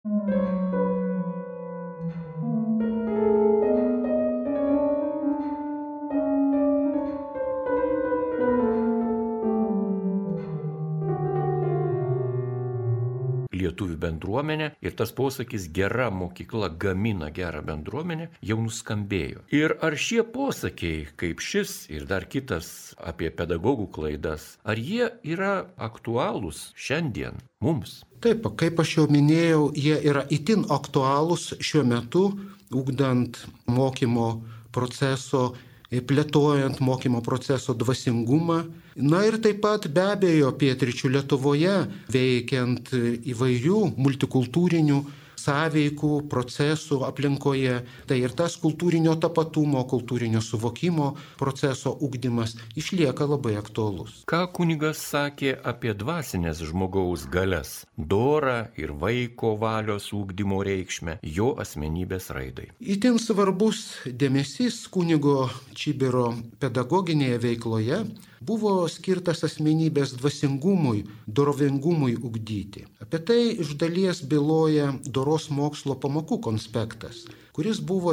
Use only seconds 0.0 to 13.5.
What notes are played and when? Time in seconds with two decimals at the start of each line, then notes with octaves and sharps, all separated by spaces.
0.04 G#3
0.18 G3
0.28 C5
0.31 F#3 C#5
0.73 B4
1.15 F3
1.97 E3
2.25 D#3
2.43 A#3
2.52 A3
2.80 A#4
3.07 G#4
3.16 A4
3.24 G#4
3.35 A4
3.62 B3 D#5
4.04 D#5
4.45 C#4 D5
4.55 C#5
4.67 C#4 D5
4.73 D4
5.01 D#4
5.22 C#4
5.29 D4
6.01 D4
6.10 C#4 D#5
6.53 D5
6.86 D#4
6.93 D4 C#5
7.35 C5
7.66 B4
7.77 D#4 C5
7.97 D#4
8.05 B4
8.18 D#4
8.32 A#4
8.38 B3 B4
8.48 A#4
8.59 A#3 A4
9.01 A4
9.42 A3 G4
9.62 G3
9.84 F#3
10.04 G3
10.25 E3
10.39 D#3
10.53 D3
10.67 D#3
11.01 G4
11.08 D3 F#4
11.25 G4
11.35 F#4
11.63 F4
11.90 B2
12.02 C3
12.13 B2
12.73 A#2
12.94 B2
13.15 C3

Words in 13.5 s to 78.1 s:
lietuvių bendruomenę ir tas posakis gera mokykla gamina gerą bendruomenę jau nuskambėjo. Ir ar šie posakiai, kaip šis ir dar kitas apie pedagogų klaidas, ar jie yra aktualūs šiandien mums? Taip, kaip aš jau minėjau, jie yra itin aktualūs šiuo metu, ugdant mokymo proceso plėtojant mokymo proceso dvasingumą. Na ir taip pat be abejo pietričių Lietuvoje veikiant įvairių multikultūrinių sąveikų, procesų aplinkoje. Tai ir tas kultūrinio tapatumo, kultūrinio suvokimo proceso ugdymas išlieka labai aktuolus. Ką kunigas sakė apie dvasinės žmogaus galias- dorą ir vaiko valios ugdymo reikšmę jo asmenybės raidai? Įtin svarbus dėmesys kunigo Čibiro pedagoginėje veikloje buvo skirtas asmenybės dvasingumui, dorovingumui ugdyti. Apie tai iš dalies byloja doros mokslo pamokų konspektas, kuris buvo